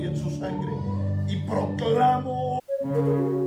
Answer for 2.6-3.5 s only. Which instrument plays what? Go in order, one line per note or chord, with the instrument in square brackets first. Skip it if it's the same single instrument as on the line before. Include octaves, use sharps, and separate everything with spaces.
[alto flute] C#5
[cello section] C#3
[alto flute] A#4
G#4
F#4